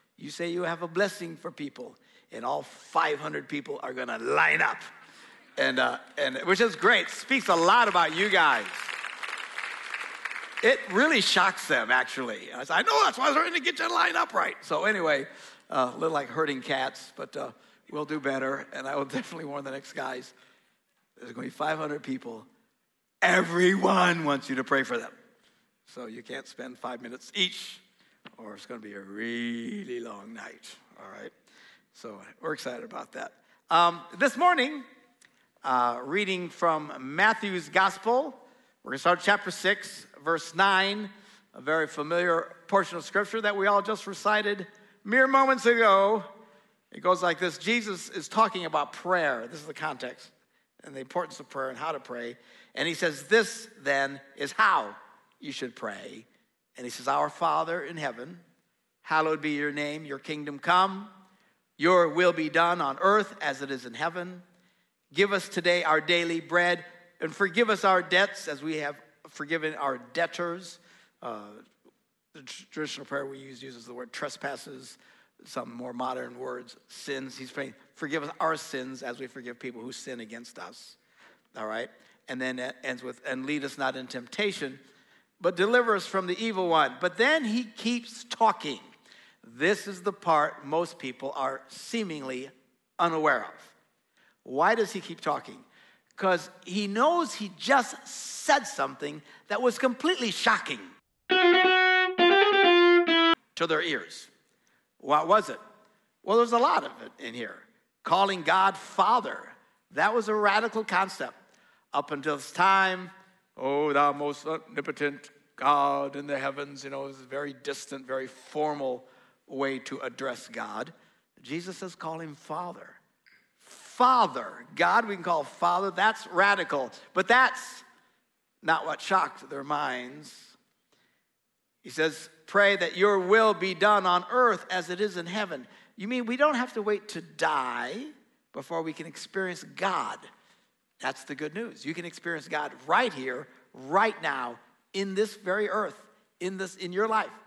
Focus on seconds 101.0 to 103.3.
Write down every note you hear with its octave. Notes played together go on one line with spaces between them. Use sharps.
F#4
F4
F#4
F#4
F4
G4
G#4
G4
F4
E4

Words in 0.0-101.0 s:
you say you have a blessing for people, and all 500 people are going to line up. And, uh, and which is great. Speaks a lot about you guys. It really shocks them, actually. I said, I know that's why I was trying to get you to line up right. So, anyway, uh, a little like herding cats, but uh, we'll do better. And I will definitely warn the next guys there's going to be 500 people. Everyone wants you to pray for them. So, you can't spend five minutes each, or it's going to be a really long night. All right? So, we're excited about that. Um, this morning, uh, reading from Matthew's Gospel, we're going to start chapter 6, verse 9, a very familiar portion of scripture that we all just recited mere moments ago. It goes like this Jesus is talking about prayer. This is the context and the importance of prayer and how to pray. And he says, This then is how you should pray. And he says, Our Father in heaven, hallowed be your name, your kingdom come, your will be done on earth as it is in heaven. Give us today our daily bread and forgive us our debts as we have forgiven our debtors. Uh, the traditional prayer we use uses the word trespasses, some more modern words, sins. He's praying, forgive us our sins as we forgive people who sin against us. All right? And then it ends with, and lead us not in temptation, but deliver us from the evil one. But then he keeps talking. This is the part most people are seemingly unaware of. Why does he keep talking? because he knows he just said something that was completely shocking